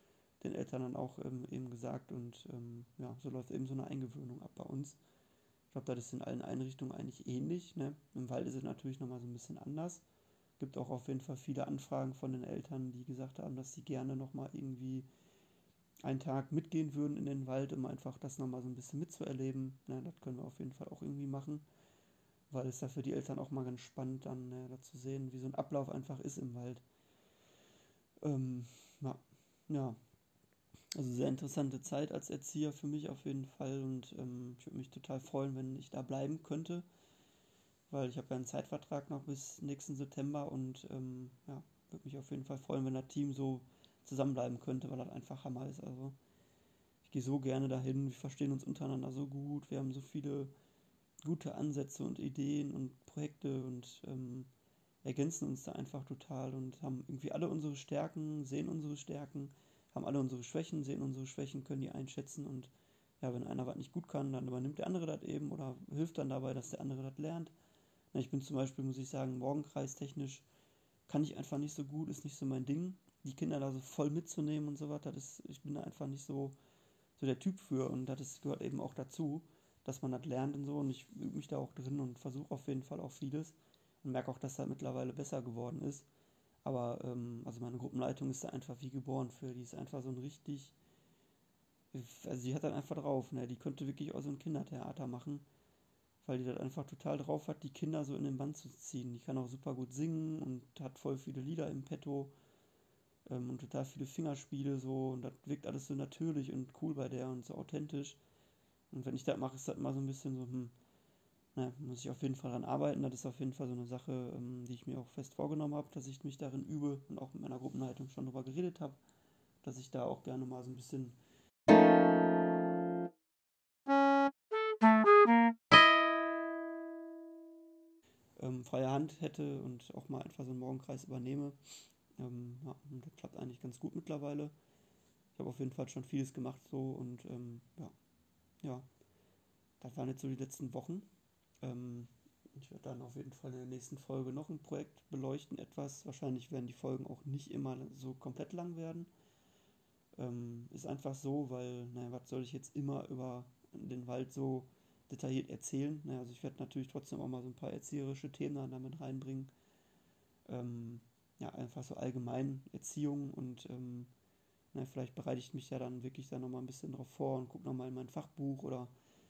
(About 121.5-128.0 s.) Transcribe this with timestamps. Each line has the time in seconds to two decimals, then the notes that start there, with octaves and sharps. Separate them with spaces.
121.68 F3 A3 A#3 C#4 D#4 F4
123.88 C#4
124.52 A4
124.81 A3
125.05 G#4
125.26 A#3
125.72 E4 D#5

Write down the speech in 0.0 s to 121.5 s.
den Eltern dann auch ähm, eben gesagt und ähm, ja, so läuft eben so eine Eingewöhnung ab bei uns. Ich glaube, das ist in allen Einrichtungen eigentlich ähnlich. Ne? Im Wald ist es natürlich nochmal so ein bisschen anders gibt auch auf jeden Fall viele Anfragen von den Eltern, die gesagt haben, dass sie gerne nochmal irgendwie einen Tag mitgehen würden in den Wald, um einfach das nochmal so ein bisschen mitzuerleben. Ja, das können wir auf jeden Fall auch irgendwie machen, weil es ja für die Eltern auch mal ganz spannend dann ja, da zu sehen, wie so ein Ablauf einfach ist im Wald. Ähm, ja, ja, also sehr interessante Zeit als Erzieher für mich auf jeden Fall und ähm, ich würde mich total freuen, wenn ich da bleiben könnte weil ich habe ja einen Zeitvertrag noch bis nächsten September und ähm, ja, würde mich auf jeden Fall freuen, wenn das Team so zusammenbleiben könnte, weil das einfach Hammer ist. Also ich gehe so gerne dahin, wir verstehen uns untereinander so gut, wir haben so viele gute Ansätze und Ideen und Projekte und ähm, ergänzen uns da einfach total und haben irgendwie alle unsere Stärken, sehen unsere Stärken, haben alle unsere Schwächen, sehen unsere Schwächen, können die einschätzen und ja, wenn einer was nicht gut kann, dann übernimmt der andere das eben oder hilft dann dabei, dass der andere das lernt. Ich bin zum Beispiel, muss ich sagen, morgenkreistechnisch kann ich einfach nicht so gut, ist nicht so mein Ding. Die Kinder da so voll mitzunehmen und so weiter, das, ich bin da einfach nicht so, so der Typ für und das gehört eben auch dazu, dass man das lernt und so und ich übe mich da auch drin und versuche auf jeden Fall auch vieles und merke auch, dass da mittlerweile besser geworden ist. Aber ähm, also meine Gruppenleitung ist da einfach wie geboren für, die ist einfach so ein richtig, also sie hat dann einfach drauf, ne? Die könnte wirklich auch so ein Kindertheater machen weil die das einfach total drauf hat, die Kinder so in den Band zu ziehen. Die kann auch super gut singen und hat voll viele Lieder im Petto ähm, und total viele Fingerspiele so und das wirkt alles so natürlich und cool bei der und so authentisch. Und wenn ich das mache, ist das immer so ein bisschen so, hm, naja, muss ich auf jeden Fall daran arbeiten. Das ist auf jeden Fall so eine Sache, ähm, die ich mir auch fest vorgenommen habe, dass ich mich darin übe und auch mit meiner Gruppenleitung schon darüber geredet habe, dass ich da auch gerne mal so ein bisschen